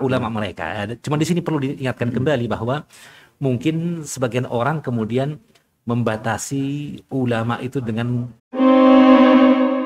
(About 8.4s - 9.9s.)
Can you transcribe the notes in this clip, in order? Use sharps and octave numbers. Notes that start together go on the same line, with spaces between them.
C4 D#4 C#5